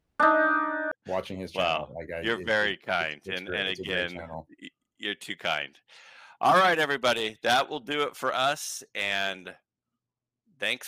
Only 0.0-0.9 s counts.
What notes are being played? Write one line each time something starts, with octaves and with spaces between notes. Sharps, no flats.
D4 D#4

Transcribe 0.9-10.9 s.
watching his channel like I, you're very kind and, and again you're too kind all right, everybody. That will do it for us. And thanks